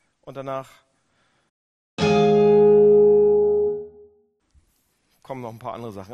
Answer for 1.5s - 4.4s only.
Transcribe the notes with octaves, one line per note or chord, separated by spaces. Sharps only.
D#2 G#3 G#4 F5 G#5